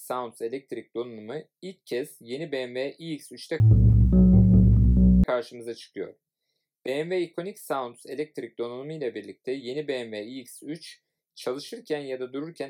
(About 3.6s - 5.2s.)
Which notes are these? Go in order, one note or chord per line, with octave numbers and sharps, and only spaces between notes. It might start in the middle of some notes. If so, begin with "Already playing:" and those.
Already playing: A2
B1
B1
F#3
A2
B1
B1
F#3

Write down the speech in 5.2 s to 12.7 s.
karşımıza çıkıyor. BMW Iconic Sounds elektrik donanımı ile birlikte yeni BMW iX3 çalışırken ya da dururken